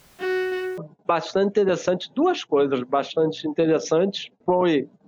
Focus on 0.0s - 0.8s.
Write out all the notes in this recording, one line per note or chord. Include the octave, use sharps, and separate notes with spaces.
F#4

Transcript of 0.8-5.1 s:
bastante interessante, duas coisas bastante interessantes foi,